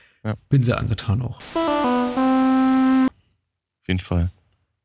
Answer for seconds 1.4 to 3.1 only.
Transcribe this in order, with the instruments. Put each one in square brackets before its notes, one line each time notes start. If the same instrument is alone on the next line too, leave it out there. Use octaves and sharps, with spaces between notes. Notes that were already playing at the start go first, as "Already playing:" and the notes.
[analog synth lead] E4
D4
B3
C4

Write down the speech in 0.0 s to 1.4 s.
Ja. bin sehr angetan auch.